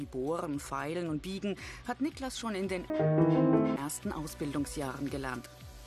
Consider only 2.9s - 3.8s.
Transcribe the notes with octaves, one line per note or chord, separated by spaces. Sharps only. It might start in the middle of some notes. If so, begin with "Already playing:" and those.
Already playing: D#4
D#3
E3
C4
A3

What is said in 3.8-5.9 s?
ersten Ausbildungsjahren gelernt.